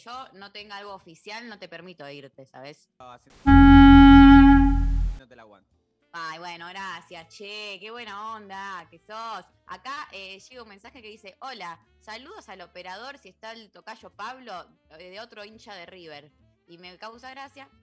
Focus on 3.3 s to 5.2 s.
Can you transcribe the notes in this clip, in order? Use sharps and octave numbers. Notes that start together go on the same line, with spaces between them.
F1 E2 C#4